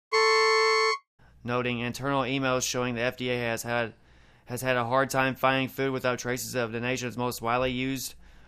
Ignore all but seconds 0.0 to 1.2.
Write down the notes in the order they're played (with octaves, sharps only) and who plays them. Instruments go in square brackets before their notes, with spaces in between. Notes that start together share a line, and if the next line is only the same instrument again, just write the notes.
[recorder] A4 [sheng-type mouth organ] C6 C#6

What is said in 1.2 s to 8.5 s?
noting internal emails showing the FDA has had has had a hard time finding food without traces of the nation's most widely used